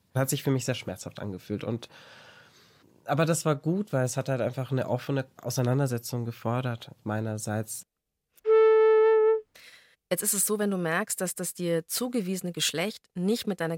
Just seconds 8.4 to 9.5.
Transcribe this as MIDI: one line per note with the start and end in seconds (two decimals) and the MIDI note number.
8.47 9.31 69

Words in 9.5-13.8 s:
Jetzt ist es so, wenn du merkst, dass das dir zugewiesene Geschlecht nicht mit deiner